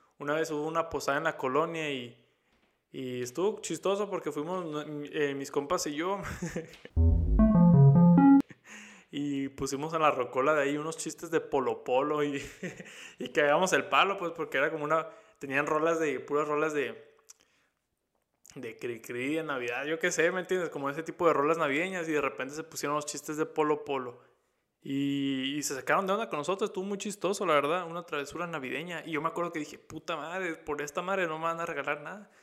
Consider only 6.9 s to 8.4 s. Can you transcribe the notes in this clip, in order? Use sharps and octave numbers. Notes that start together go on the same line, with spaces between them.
E2
A1
G#1
A3
F3
C#3
F3
C#4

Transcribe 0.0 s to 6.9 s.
una vez hubo una posada en la colonia y, y estuvo chistoso porque fuimos eh, mis compas y yo